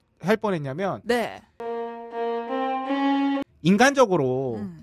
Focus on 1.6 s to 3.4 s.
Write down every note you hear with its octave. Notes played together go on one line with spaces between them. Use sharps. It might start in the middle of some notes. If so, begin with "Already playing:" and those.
Already playing: A#3
A#3
C4
C#4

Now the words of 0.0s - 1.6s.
할 뻔했냐면 네.